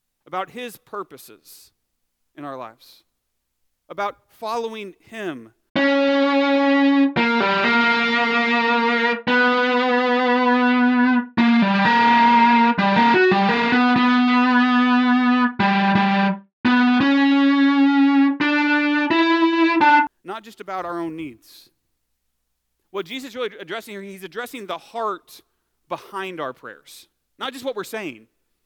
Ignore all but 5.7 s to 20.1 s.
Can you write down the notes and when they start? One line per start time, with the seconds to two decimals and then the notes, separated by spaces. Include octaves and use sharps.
5.76 C#4
7.17 A#3
7.40 G3
7.64 A#3
9.28 B3
11.38 A#3
11.62 G3
11.85 A#3
12.79 G3
12.96 A#3
13.14 F#4
13.31 G3
13.49 A#3
13.72 B3
13.96 B3
15.60 G3
15.95 G3
16.65 B3
17.00 C#4
18.41 D4
19.11 E4
19.81 D4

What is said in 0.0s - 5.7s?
about His purposes in our lives, about following Him,